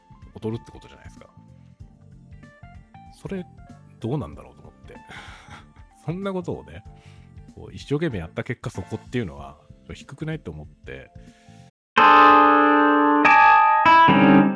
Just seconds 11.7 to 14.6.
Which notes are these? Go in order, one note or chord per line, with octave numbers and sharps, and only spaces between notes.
D4 G#4 A4 C5
D#5 G#5 A5 D6
E4
D3 G3 C4 C#4 D#4